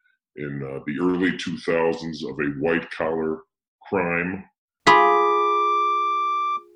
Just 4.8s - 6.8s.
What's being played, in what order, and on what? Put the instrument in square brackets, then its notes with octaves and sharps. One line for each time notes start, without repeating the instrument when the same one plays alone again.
[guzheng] F4 G#4 [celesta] B5 B6 [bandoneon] D6